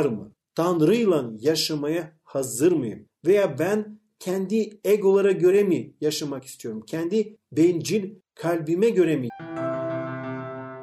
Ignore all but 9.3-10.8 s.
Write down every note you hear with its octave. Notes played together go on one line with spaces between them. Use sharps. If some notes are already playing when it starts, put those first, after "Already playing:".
Already playing: G5
E3
C3 E5
E3
C3
C3
C3
C3
C3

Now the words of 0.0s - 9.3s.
mı? Tanrı'yla yaşamaya hazır mıyım? Veya ben kendi egolara göre mi yaşamak istiyorum? Kendi bencil kalbime göre mi